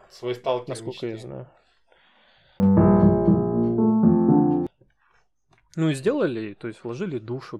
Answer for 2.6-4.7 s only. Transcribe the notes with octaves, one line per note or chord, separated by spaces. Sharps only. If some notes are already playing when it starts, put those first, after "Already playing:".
Already playing: G2
A#1
A#1
A#1
A#2
A3
F2
D3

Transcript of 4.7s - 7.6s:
Ну и сделали, то есть вложили душу.